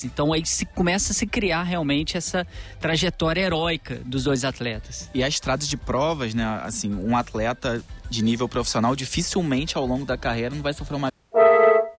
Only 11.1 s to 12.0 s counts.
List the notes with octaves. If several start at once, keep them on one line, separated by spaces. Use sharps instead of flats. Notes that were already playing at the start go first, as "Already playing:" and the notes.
A3 A#3 G#4 A4 E5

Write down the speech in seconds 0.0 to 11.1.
Então aí se começa a se criar realmente essa trajetória heróica dos dois atletas. E a estrada de provas, né? Assim, um atleta de nível profissional dificilmente ao longo da carreira não vai sofrer uma